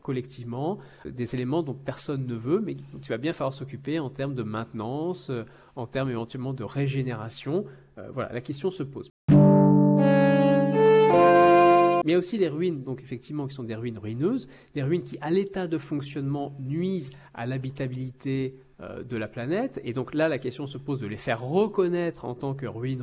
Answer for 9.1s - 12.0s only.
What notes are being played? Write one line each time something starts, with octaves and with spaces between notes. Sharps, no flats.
D3 G3 D4
C#4
A4
F4 C5